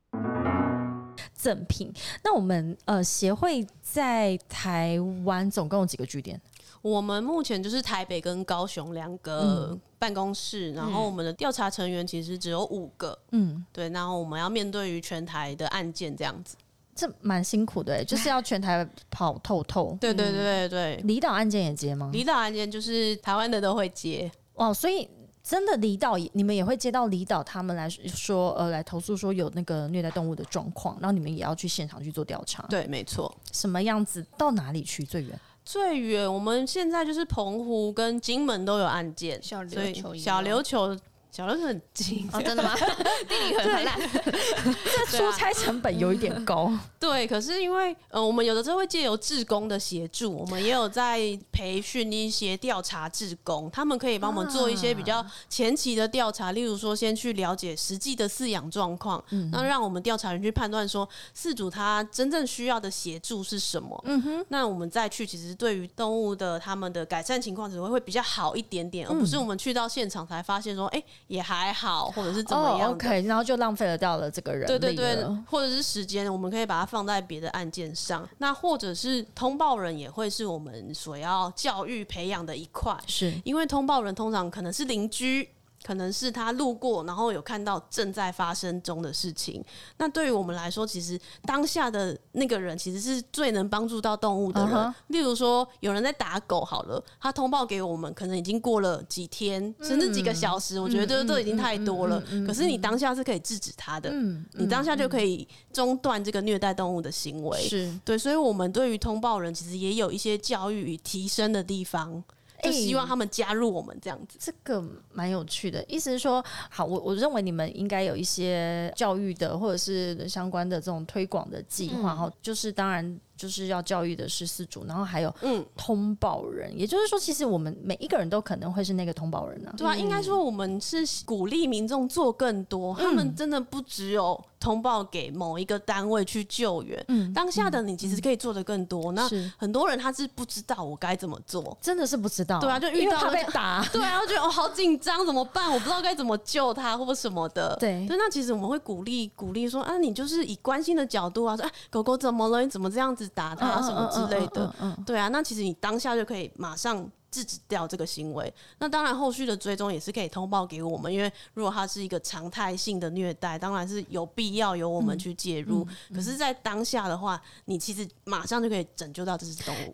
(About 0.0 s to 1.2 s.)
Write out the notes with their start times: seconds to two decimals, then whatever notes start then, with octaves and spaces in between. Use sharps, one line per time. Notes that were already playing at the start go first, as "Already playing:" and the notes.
0.13 A2
0.24 B2
0.35 F2
0.45 F#2
0.56 B2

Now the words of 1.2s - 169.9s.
赠品。那我们呃协会。在台湾总共有几个据点？我们目前就是台北跟高雄两个办公室，然后我们的调查成员其实只有五个。嗯，对，然后我们要面对于全台的案件这样子，这蛮辛苦的，就是要全台跑透透。对对对对，离岛案件也接吗？离岛案件就是台湾的都会接哦，所以。真的离岛，你们也会接到离岛他们来说，呃，来投诉说有那个虐待动物的状况，然后你们也要去现场去做调查。对，没错。什么样子？到哪里去最远？最远，我们现在就是澎湖跟金门都有案件。小琉球，小琉球。小琉球很近，真的吗？地理很烂，这出差成本有一点高。对，可是因为呃，我们有的时候会借由志工的协助，我们也有在培训一些调查志工，他们可以帮我们做一些比较前期的调查，例如说先去了解实际的饲养状况，那让我们调查员去判断说饲主他真正需要的协助是什么。嗯哼，那我们再去，其实对于动物的他们的改善情况只会会比较好一点点，而不是我们去到现场才发现说，哎。也还好，或者是怎么样？OK，然后就浪费了掉了这个人，对对对，或者是时间，我们可以把它放在别的案件上。那或者是通报人也会是我们所要教育培养的一块，是因为通报人通常可能是邻居。可能是他路过，然后有看到正在发生中的事情。那对于我们来说，其实当下的那个人其实是最能帮助到动物的人。例如说，有人在打狗，好了，他通报给我们，可能已经过了几天，甚至几个小时，我觉得这这已经太多了。可是你当下是可以制止他的，你当下就可以中断这个虐待动物的行为。是对，所以我们对于通报人其实也有一些教育与提升的地方。就希望他们加入我们这样子，这个蛮有趣的。意思是说，好，我我认为你们应该有一些教育的或者是相关的这种推广的计划哈。就是当然就是要教育的是四主，然后还有嗯通报人，也就是说，其实我们每一个人都可能会是那个通报人呢。对啊，应该说我们是鼓励民众做更多，他们真的不只有。通报给某一个单位去救援，嗯，当下的你其实可以做的更多。那很多人他是不知道我该怎么做，真的是不知道。对啊，就遇到被打， 对啊，觉得我好紧张，怎么办？我不知道该怎么救他或什么的。对，那其实我们会鼓励鼓励说啊，你就是以关心的角度啊，说哎，狗狗怎么了？你怎么这样子打他什么之类的？嗯，对啊，那其实你当下就可以马上。制止掉这个行为，那当然后续的追踪也是可以通报给我们，因为如果它是一个常态性的虐待，当然是有必要由我们去介入。可是，在当下的话，你其实马上就可以拯救到这只动物。